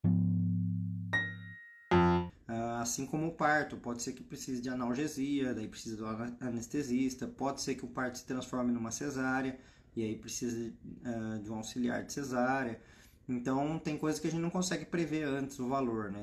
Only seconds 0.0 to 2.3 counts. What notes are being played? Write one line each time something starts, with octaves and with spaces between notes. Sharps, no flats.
G#2 F3 B3
A#6
F2